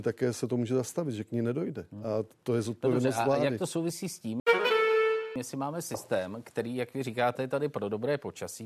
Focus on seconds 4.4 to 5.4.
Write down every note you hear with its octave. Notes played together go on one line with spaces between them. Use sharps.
A#4
F#3
G#3
B4
A4